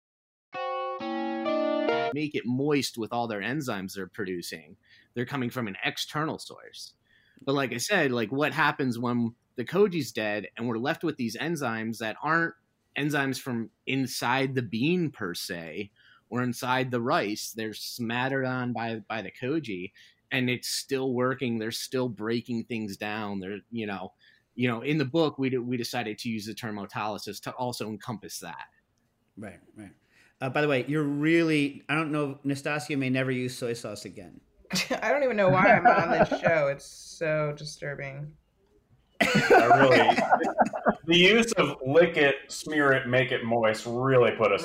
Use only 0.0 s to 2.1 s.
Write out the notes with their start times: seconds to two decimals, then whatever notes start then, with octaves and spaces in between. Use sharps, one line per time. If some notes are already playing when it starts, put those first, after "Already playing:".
0.54 F#4 C5 G5
1.00 A#3 C#4 E4 G5
1.46 D4 D5 D#5
1.89 G#4 A#4 F5